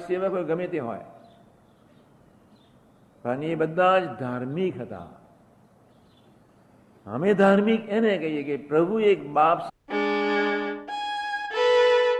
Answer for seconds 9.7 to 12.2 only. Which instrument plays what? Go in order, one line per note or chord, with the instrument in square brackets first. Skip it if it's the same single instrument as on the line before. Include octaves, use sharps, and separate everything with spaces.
[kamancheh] G#3 D4
G#5
A4 B4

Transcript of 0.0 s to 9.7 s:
સેવક હોય ગમે તે હોય પણ એ બધા જ ધાર્મિક હતા. અમે ધાર્મિક એને કહીએ કે પ્રભુ એક બાપ